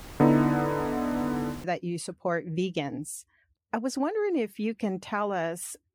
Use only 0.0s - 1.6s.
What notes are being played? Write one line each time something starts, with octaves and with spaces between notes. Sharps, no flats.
D3 B3 D#4 E4